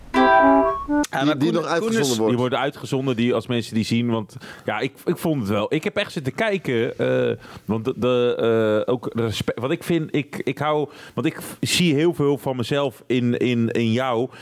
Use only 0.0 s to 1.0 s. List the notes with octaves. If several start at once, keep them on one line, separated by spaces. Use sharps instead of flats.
C4 E4 G4
G5
C#4
C#6
D4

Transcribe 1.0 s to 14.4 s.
Ja, Die, maar die nog uitgezonden Die worden uitgezonden die, als mensen die zien. Want ja, ik, ik vond het wel. Ik heb echt zitten kijken. eh, want de, de, eh, ook respect. Wat ik vind, ik, ik hou. Want ik zie heel veel van mezelf in, in, in jou.